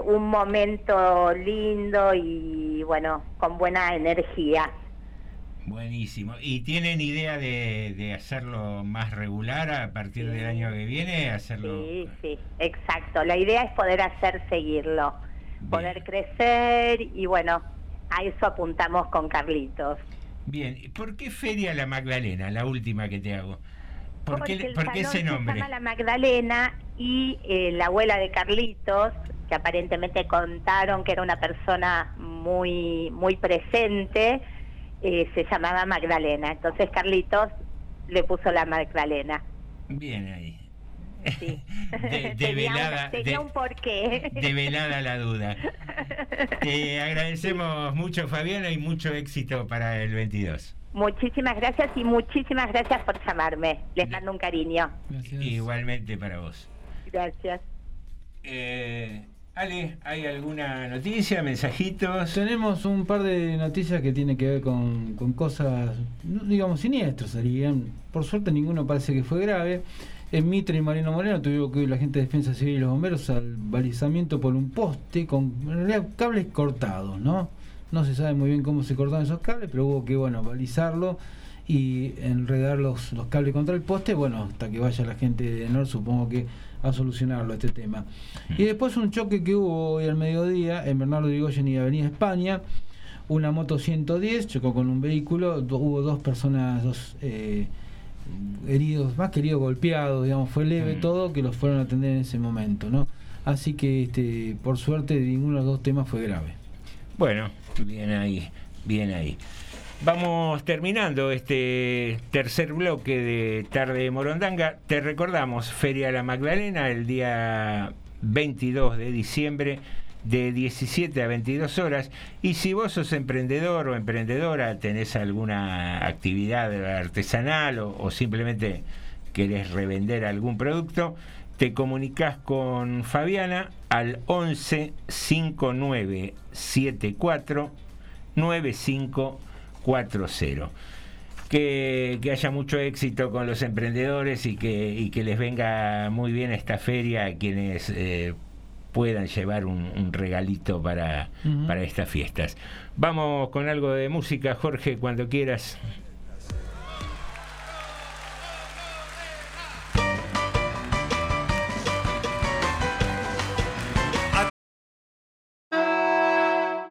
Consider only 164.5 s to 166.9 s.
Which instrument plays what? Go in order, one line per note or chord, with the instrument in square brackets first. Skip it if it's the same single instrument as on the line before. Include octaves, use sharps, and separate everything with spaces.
[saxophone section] F#3 E4